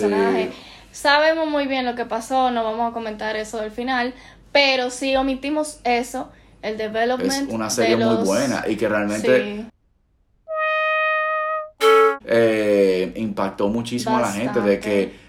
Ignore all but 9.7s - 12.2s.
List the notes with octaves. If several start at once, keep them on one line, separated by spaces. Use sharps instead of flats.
D#5
C#4 A4